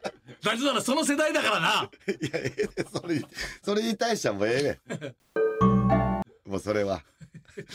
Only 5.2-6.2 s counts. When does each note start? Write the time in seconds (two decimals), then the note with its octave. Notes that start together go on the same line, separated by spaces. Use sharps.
5.36 A4 C#5
5.61 B1 G3 C#6 D6
5.90 D4 F4 E5 G5